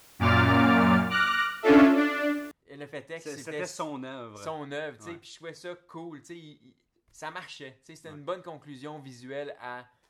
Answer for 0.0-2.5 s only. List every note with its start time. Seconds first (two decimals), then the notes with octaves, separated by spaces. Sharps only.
0.19 F#2 A#2 D6 F6 A6
1.10 D6 F6 F#6 A#6
1.62 C#4 D4 F4 A4 E5
1.96 D4